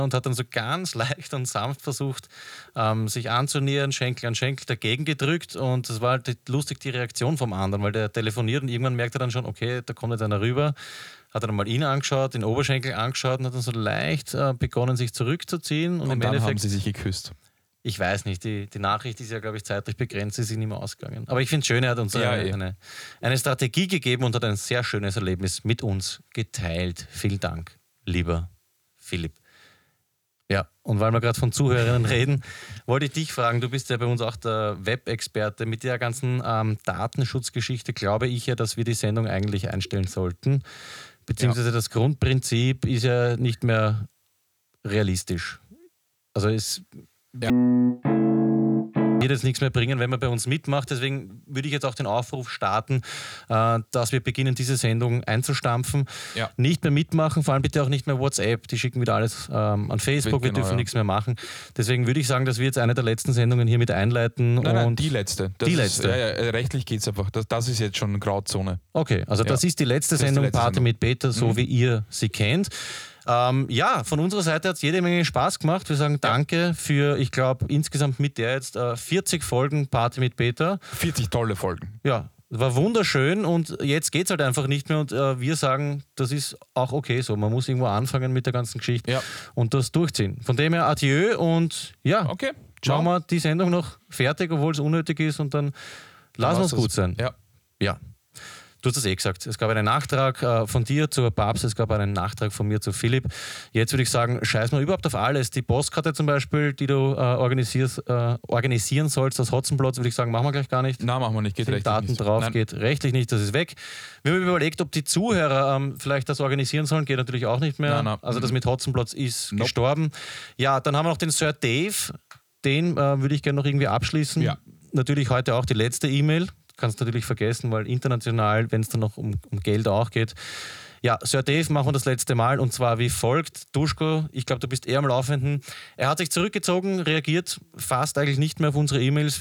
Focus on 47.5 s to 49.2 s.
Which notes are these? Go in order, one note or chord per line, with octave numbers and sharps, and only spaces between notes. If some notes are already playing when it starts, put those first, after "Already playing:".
Already playing: B2 B3 F#4
C#3 A3 E4
C#3 A3 E4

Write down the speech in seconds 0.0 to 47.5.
Und hat dann so ganz leicht und sanft versucht, ähm, sich anzunähern, Schenkel an Schenkel dagegen gedrückt. Und das war halt lustig die Reaktion vom anderen, weil der telefoniert und irgendwann merkt er dann schon, okay, da kommt jetzt einer rüber. Hat er dann mal ihn angeschaut, den Oberschenkel angeschaut und hat dann so leicht äh, begonnen, sich zurückzuziehen. Und, Und im dann Endeffekt haben sie sich geküsst. Ich weiß nicht, die, die Nachricht ist ja, glaube ich, zeitlich begrenzt, sie sind nicht mehr ausgegangen. Aber ich finde es schön, er hat uns Ja, eine, eh. eine, eine Strategie gegeben und hat ein sehr schönes Erlebnis mit uns geteilt. Vielen Dank, lieber Philipp. Ja, und weil wir gerade von Zuhörerinnen reden, wollte ich dich fragen, du bist ja bei uns auch der Web-Experte. Mit der ganzen ähm, Datenschutzgeschichte glaube ich ja, dass wir die Sendung eigentlich einstellen sollten. Beziehungsweise das Grundprinzip ist ja nicht mehr realistisch. Also es Ja.